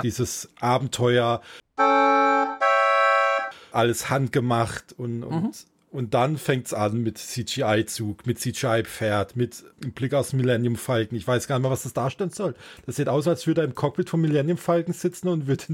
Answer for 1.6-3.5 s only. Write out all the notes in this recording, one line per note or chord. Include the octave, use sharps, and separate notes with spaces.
C#4 A4 G5
C#5 E5 G5